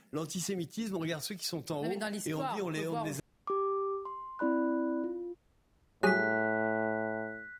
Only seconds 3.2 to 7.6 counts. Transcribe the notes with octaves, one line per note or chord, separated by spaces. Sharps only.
G4 D6
C6
C4 E4 D5 B5 F#6
F4
A2 F#3 G3 G#4 F#6 B6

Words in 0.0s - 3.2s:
L'antisémitisme, on regarde ceux qui sont en haut et on dit on les, on les